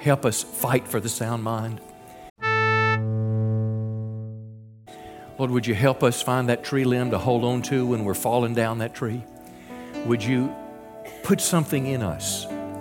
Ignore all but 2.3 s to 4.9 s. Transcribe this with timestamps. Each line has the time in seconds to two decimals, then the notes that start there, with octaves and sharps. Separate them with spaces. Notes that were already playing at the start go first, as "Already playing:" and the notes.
2.41 A2 A4